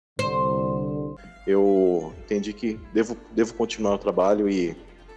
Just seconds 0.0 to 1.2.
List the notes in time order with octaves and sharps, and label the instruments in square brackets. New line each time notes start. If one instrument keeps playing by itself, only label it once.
[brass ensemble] C2 D3 [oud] C5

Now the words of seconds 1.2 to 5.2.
Eu entendi que devo, devo continuar o trabalho e,